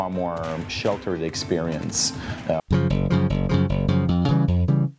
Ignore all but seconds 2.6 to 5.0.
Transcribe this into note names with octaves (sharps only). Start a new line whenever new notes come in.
F#2 C#3 F3
F#1
F#2 C#3 F3
F#1
F#2 C#3 F3
F#1
F#2 C#3 F3
F2
C#3 E3 G3
F2
C#3 E3 G3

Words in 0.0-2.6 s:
Far more sheltered experience